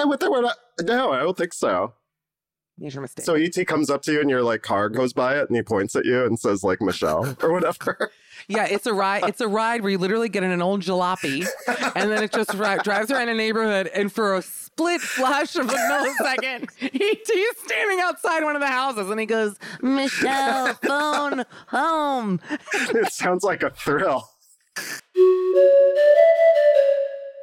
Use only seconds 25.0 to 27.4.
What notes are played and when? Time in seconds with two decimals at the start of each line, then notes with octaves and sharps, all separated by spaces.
25.16 F#4
25.55 C#5
25.95 D5
26.15 E5
26.35 E5
26.54 D5
26.74 C#5